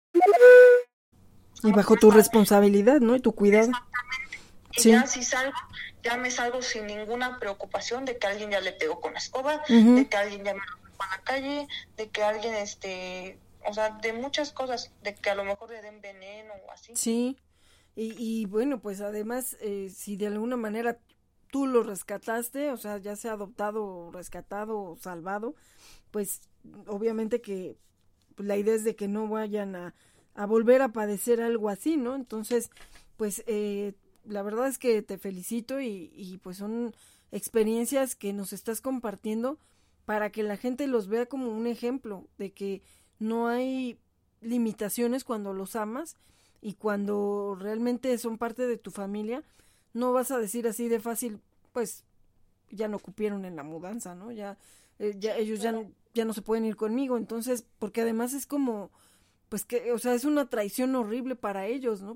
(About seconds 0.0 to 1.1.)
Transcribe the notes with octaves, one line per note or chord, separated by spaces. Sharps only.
F4
F#5
G#4
F5
B4